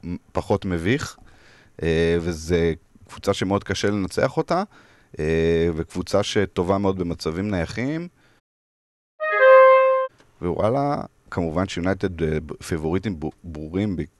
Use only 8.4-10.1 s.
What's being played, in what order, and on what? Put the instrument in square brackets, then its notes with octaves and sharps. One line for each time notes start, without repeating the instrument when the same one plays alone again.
[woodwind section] D#5
G#4
C5